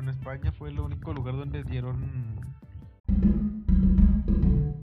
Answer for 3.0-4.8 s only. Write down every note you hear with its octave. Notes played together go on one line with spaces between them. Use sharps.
G3
G#3
G3
G3
G#3
G3
D3